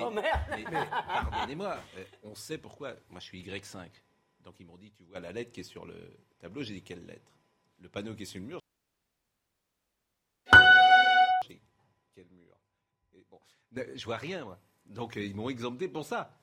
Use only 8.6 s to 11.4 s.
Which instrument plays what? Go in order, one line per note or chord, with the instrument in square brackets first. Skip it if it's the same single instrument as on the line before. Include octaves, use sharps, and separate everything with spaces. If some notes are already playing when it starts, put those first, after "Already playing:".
[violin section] F#5 [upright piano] F#6